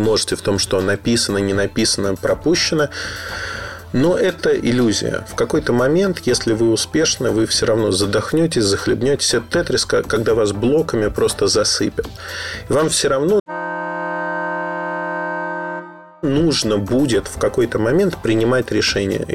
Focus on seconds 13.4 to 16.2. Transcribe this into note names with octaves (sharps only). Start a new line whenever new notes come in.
F3 D#4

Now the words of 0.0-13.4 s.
можете в том, что написано, не написано, пропущено. Но это иллюзия. В какой-то момент, если вы успешны, вы все равно задохнетесь, захлебнетесь. Это тетрис, когда вас блоками просто засыпят. Вам все равно